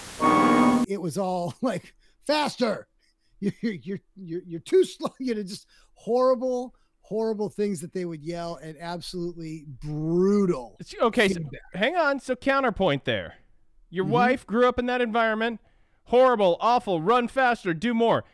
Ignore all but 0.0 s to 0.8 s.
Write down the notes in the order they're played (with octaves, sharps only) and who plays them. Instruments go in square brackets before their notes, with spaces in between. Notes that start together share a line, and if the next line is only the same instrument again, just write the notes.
[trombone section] A#1 D#3 D#4 [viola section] G3 A#3 B3 [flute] C#6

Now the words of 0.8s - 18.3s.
It was all like faster. You're you're you're, you're too slow you know just horrible horrible things that they would yell and absolutely brutal Okay, so hang on. So counterpoint there. Your Mhm. wife grew up in that environment. Horrible, awful, run faster, do more.